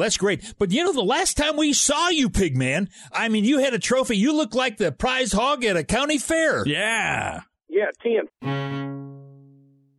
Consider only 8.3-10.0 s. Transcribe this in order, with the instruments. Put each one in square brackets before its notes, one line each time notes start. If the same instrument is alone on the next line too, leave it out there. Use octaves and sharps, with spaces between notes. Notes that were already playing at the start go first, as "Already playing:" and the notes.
[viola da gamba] C#3 C#4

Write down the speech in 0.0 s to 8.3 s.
that's great. But you know, the last time we saw you, Pigman, I mean, you had a trophy. You looked like the prize hog at a county fair. Yeah. Yeah, 10